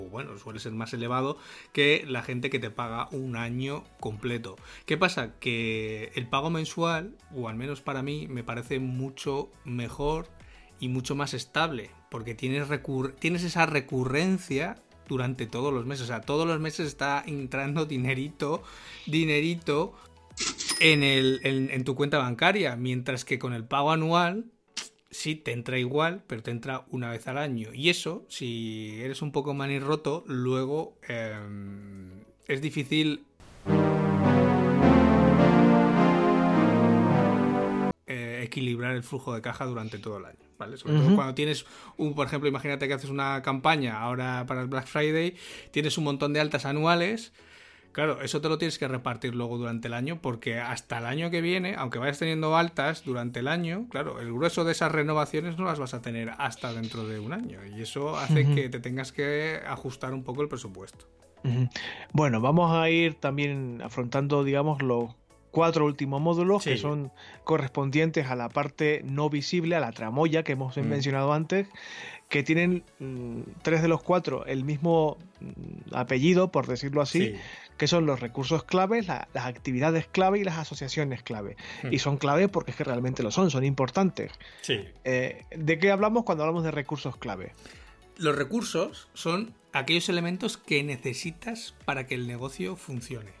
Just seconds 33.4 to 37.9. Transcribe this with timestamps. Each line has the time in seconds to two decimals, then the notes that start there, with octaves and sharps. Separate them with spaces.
33.65 G2 D#3 G3
34.22 C#3 F#3 B3
34.79 D#2 C#3 F3 A3 C4
35.37 D3 F3 A#3 D4
35.93 F3 G#3 C4 F4
36.50 A2 F3 A#3 D#4
37.08 D3 G3 B3